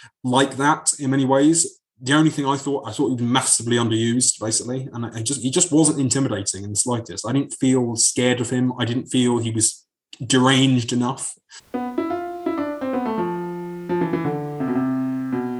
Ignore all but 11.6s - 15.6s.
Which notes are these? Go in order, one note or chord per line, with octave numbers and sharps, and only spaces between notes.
B3
E4
F4
E4
D4
C4
B3
A3
F3
F3
E3
E3
D3
C3
B2
C3
B2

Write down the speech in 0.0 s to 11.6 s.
like that in many ways the only thing I thought I thought he was massively underused, basically, and I just he just wasn't intimidating in the slightest. I didn't feel scared of him. I didn't feel he was deranged enough